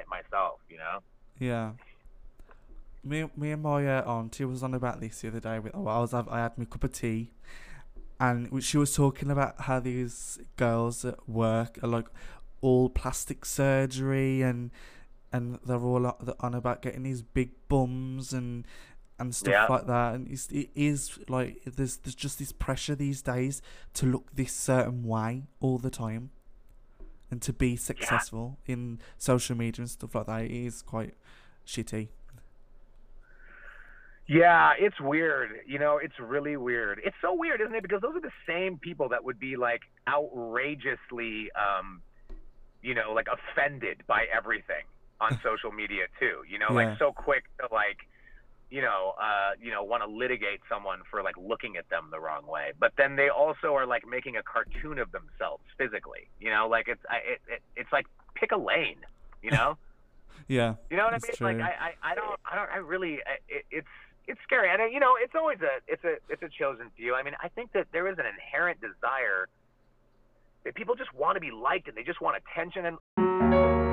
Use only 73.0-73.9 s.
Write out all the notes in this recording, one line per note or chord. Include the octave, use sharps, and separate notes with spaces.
F#3
D#2
C#5
A#3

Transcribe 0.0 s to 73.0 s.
it myself? You know? Yeah. Me, me and my uh, auntie was on about this the other day. With, I was, I had my cup of tea, and she was talking about how these girls at work are like all plastic surgery, and and they're all on about getting these big bums and and stuff Yeah. like that. And it's, it is like there's there's just this pressure these days to look this certain way all the time, and to be successful yeah. in social media and stuff like that is quite shitty. Yeah, it's weird. You know, it's really weird. It's so weird, isn't it? Because those are the same people that would be like outrageously, um, you know, like offended by everything on social media too. You know, yeah. like so quick to like, you know, uh, you know, want to litigate someone for like looking at them the wrong way. But then they also are like making a cartoon of themselves physically. You know, like it's I, it, it it's like pick a lane. You know. yeah. You know what I mean? True. Like I, I I don't I don't I really it, it's it's scary, and you know, it's always a it's a it's a chosen few. I mean, I think that there is an inherent desire that people just want to be liked and they just want attention, and,